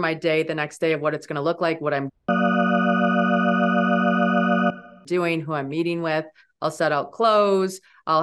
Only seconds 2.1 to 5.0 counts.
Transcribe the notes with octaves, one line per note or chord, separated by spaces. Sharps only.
F#3 A#3 D5 F5 D#6 F#6